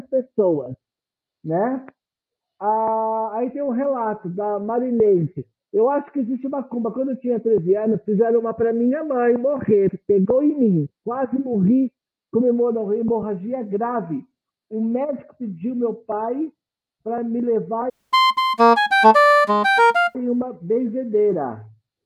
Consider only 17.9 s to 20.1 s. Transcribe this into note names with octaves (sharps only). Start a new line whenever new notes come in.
C6
C6
A#3
G#5
G5
A3
D5
G#3
G5
A#4
F5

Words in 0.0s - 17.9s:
as pessoas, né? Ah, aí tem um relato da Marinense. Eu acho que existe uma cumba. Quando eu tinha 13 anos, fizeram uma para minha mãe morrer. Pegou em mim. Quase morri com uma hemorragia grave. O médico pediu meu pai para me levar